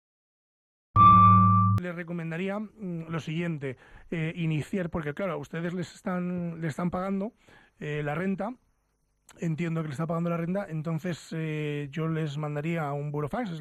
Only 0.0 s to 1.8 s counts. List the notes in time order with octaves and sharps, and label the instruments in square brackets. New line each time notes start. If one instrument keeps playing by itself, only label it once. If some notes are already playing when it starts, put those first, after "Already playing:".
[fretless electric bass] G#2 F#3 [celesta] D6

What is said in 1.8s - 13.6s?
le recomendaría mm, lo siguiente: eh, iniciar, porque claro, ustedes les están le están pagando eh, la renta. Entiendo que le está pagando la renta, entonces eh, yo les mandaría a un burofax, es